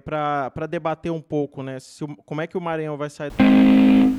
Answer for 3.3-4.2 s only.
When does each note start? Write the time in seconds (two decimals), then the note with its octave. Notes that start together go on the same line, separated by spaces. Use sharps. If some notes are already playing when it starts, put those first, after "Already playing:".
3.40 G#3 C4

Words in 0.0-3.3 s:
para debater um pouco né, se, como é que o Maranhão vai sair